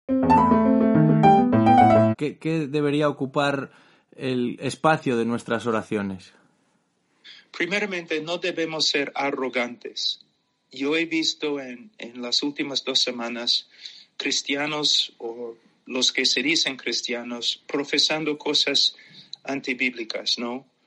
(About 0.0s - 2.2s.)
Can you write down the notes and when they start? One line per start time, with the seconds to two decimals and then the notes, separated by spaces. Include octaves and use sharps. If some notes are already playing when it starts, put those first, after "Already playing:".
0.09 C4
0.23 E2
0.30 A5
0.37 A3 B5
0.51 A3
0.65 C4
0.80 A3
0.95 D#3
1.09 A3
1.23 G3 G5
1.37 B3
1.53 A2
1.66 B3 G5
1.78 A2 F#5
1.90 E5
1.95 A2